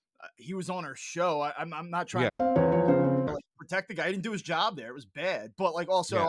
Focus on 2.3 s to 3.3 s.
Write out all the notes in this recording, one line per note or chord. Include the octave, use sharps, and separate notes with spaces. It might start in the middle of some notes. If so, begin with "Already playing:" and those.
C4 F5
E2 C#5
F3 C#5
C#3 C5
C4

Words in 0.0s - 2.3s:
uh, he was on our show. I, I'm I'm not trying Yeah.